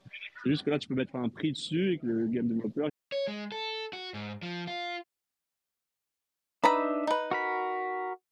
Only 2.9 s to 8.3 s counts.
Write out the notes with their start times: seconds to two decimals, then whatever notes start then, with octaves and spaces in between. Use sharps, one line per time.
3.12 C#5
3.28 G#3
3.52 A4
3.93 F#4
4.14 G#2
4.43 F3
4.67 F4
6.64 D4 D#4 B4 E5 A#5 B5
7.07 D#4 B4
7.31 F#4 A#4 B5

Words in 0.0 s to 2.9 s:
c'est juste que là, tu peux mettre un prix dessus et que le game développeur,